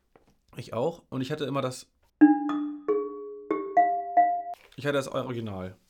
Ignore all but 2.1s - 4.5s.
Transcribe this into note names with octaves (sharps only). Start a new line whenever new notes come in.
D4
D#6
G#4
G4
F5
F5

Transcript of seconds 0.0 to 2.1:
Ich auch. Und ich hatte immer das,